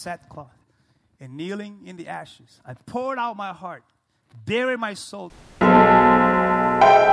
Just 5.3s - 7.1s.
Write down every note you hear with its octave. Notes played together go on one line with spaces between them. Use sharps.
B1 G#3 A4 C5
G#3 E5 G5